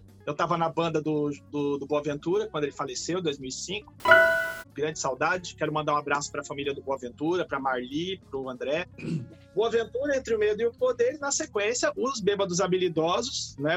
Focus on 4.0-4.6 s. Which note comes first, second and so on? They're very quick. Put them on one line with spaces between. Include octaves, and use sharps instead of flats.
B5 E5 F#6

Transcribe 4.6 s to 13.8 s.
Grande saudade. Quero mandar um abraço para a família do Boaventura, para Marli, para o André. Boaventura, Entre o Medo e o Poder. E na sequência, Os Bêbados Habilidosos, né?